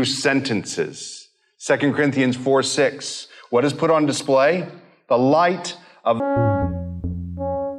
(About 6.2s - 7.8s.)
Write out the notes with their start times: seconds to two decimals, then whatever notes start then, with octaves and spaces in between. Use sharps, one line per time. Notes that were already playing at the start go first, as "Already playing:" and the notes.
Already playing: C#4
6.36 A#2
6.45 G#2
6.54 F#2
6.62 F2
7.04 F2
7.39 C#4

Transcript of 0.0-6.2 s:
sentences. 2 Corinthians 4 6. What is put on display? The light of